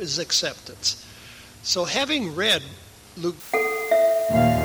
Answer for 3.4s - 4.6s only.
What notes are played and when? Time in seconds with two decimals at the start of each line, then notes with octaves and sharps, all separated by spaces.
3.54 A4 F#5
3.91 E5
4.30 D#2 A#2 F5